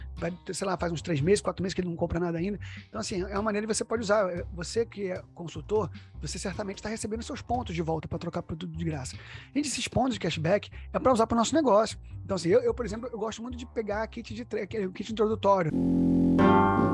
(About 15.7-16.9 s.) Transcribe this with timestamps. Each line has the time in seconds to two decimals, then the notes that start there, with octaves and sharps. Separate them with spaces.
15.71 F1
16.38 G2 F4 G4
16.76 A1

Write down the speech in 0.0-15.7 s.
vai, sei lá, faz uns três meses, quatro meses que ele não compra nada ainda. Então, assim, é uma maneira que você pode usar. Você que é consultor, você certamente está recebendo seus pontos de volta para trocar produto de graça. E esses pontos de cashback é para usar para o nosso negócio. Então, assim, eu, eu, por exemplo, eu gosto muito de pegar kit de kit introdutório,